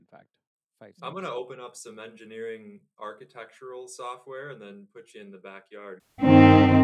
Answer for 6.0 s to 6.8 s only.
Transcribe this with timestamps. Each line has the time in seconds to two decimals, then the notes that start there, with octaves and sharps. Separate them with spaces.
6.23 G2 D#3 C4